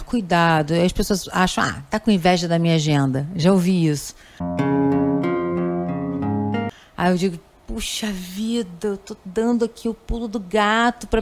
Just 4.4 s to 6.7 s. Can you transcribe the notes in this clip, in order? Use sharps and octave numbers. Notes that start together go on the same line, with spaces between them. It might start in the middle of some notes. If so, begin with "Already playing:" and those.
Already playing: F2
C#3
F2
F3
F2
C#3
G#2
A#3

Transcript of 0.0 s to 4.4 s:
Cuidado. E as pessoas acham, ah, tá com inveja da minha agenda. Já ouvi isso.